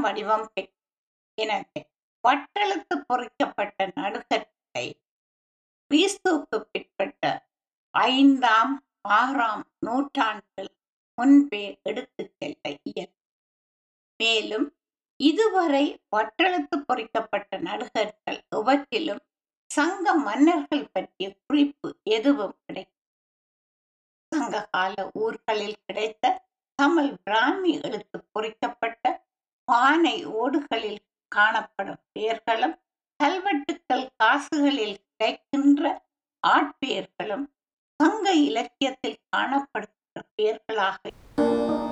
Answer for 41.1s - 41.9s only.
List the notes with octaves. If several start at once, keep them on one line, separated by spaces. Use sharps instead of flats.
A#2 D4
D#4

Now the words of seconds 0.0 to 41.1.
வடிவம் பெற்ற எனவே வட்டெழுத்து பொறிக்கப்பட்ட நடுகற்றை கிறிஸ்துவுக்கு பிற்பட்ட ஐந்தாம் ஆறாம் நூற்றாண்டில் முன்பே எடுத்து செல்ல இயலும். மேலும் இதுவரை வட்டெழுத்து பொறிக்கப்பட்ட நடுகர்கள் எவற்றிலும் சங்க மன்னர்கள் பற்றிய குறிப்பு எதுவும் கிடைக்கும் சங்க கால ஊர்களில் கிடைத்த தமிழ் பிராமி எழுத்து பொறிக்கப்பட்ட பானை ஓடுகளில் காணப்படும் பெயர்களும் கல்வெட்டுக்கள் காசுகளில் கிடைக்கின்ற ஆட்பெயர்களும் சங்க இலக்கியத்தில் காணப்படுகின்ற பெயர்களாக